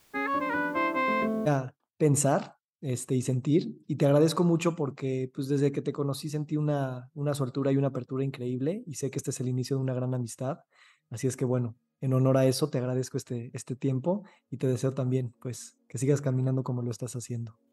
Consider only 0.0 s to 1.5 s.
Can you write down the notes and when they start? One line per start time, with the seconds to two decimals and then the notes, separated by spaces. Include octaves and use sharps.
0.14 C#4 G#4
0.27 C#5
0.34 D4
0.41 C5
0.50 A#4
0.54 D4 B4
0.75 E4 C5
0.95 C4 C5
1.08 A3
1.22 A3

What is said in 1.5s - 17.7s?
a pensar este, y sentir. Y te agradezco mucho porque pues, desde que te conocí sentí una, una soltura y una apertura increíble y sé que este es el inicio de una gran amistad. Así es que bueno, en honor a eso te agradezco este, este tiempo y te deseo también pues que sigas caminando como lo estás haciendo.